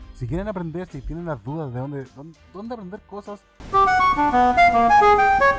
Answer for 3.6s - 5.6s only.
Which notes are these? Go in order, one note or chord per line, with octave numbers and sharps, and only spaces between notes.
G4
F#5
C#6
D4
B3
F5
A#3
G#5
G#4
G5
C#5